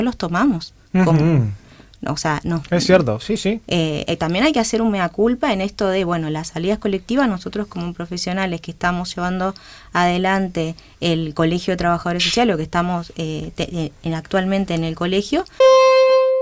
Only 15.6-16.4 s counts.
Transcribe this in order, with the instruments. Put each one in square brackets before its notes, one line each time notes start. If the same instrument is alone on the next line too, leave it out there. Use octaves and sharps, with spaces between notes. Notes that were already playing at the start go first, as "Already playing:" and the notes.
Already playing: [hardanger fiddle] C5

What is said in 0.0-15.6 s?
los tomamos como, o sea, no. Es cierto, sí, sí. Eh, eh, también hay que hacer un mea culpa en esto de, bueno, las salidas colectivas, nosotros como profesionales que estamos llevando adelante el Colegio de Trabajadores Sociales, o que estamos eh, en, actualmente en el colegio,